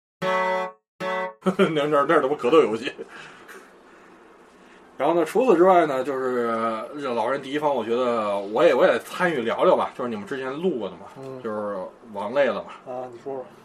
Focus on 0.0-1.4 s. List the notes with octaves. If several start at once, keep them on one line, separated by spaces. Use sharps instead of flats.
F#3 A3
F#3 A3